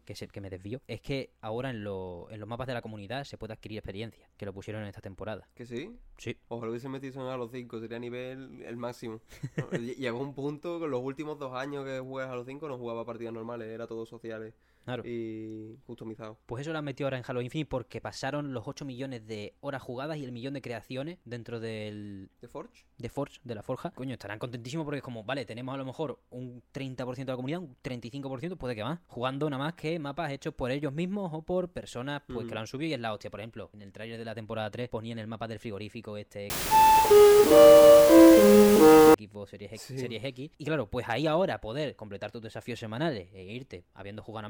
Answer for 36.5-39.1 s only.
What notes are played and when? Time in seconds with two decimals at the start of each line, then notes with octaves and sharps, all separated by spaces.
36.72 A5
37.07 G#4
37.47 D#3 D5
38.08 E4 C5
38.40 G#3
38.79 D#3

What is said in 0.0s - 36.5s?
que, se- que me desvío, es que ahora en, lo- en los mapas de la comunidad se puede adquirir experiencia, que lo pusieron en esta temporada. ¿Que sí? Sí. Ojalá lo hubiesen metido en Halo 5, sería nivel el máximo. Ll- Llegó un punto con los últimos dos años que jugué a Halo 5 no jugaba partidas normales, era todo sociales. Claro. y customizado. Pues eso lo han metido ahora en Halo Infinite porque pasaron los 8 millones de horas jugadas y el millón de creaciones dentro del ¿De Forge? de Forge, de la Forja. Coño, estarán contentísimos porque es como, vale, tenemos a lo mejor un 30% de la comunidad, un 35%, puede que más, jugando nada más que mapas hechos por ellos mismos o por personas pues que lo han subido y es la hostia. Por ejemplo, en el tráiler de la temporada 3 ponían el mapa del frigorífico este